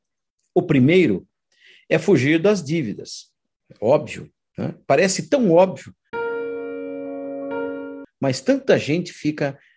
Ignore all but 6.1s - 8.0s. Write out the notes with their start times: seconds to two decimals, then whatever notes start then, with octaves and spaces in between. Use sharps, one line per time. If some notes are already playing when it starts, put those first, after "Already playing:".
6.13 C#3 A#4
6.31 C#4
6.50 C#3
6.68 C#3
6.87 C#3
7.05 C#3
7.23 C#3
7.42 C#4
7.51 A#4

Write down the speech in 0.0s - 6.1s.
O primeiro é fugir das dívidas. Óbvio, né? parece tão óbvio,